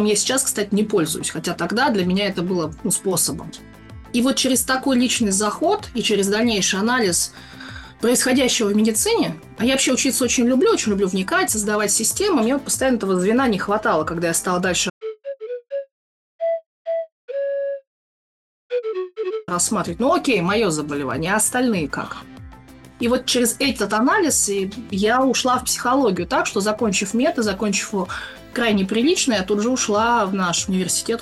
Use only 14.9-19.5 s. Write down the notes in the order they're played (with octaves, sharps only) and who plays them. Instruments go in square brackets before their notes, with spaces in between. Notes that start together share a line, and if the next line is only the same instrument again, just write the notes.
[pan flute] A4
C#5
A4
B4
C#5
E5
E5
B4
C#5
B4
A4
F#4
A4
F#4
A4